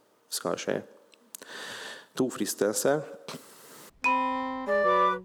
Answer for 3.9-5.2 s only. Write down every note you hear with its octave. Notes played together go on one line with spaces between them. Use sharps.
C4 B5 D#7
G#3 D5
F#3 B4 D6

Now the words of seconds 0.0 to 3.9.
skal skje. To fristelser.